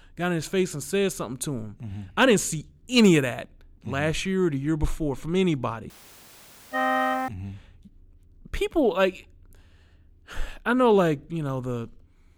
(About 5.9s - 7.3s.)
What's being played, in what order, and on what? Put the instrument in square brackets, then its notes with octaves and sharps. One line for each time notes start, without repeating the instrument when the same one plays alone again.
[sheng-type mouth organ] C4 [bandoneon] D#5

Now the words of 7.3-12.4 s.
Mm-hmm. People like, I know, like you know the,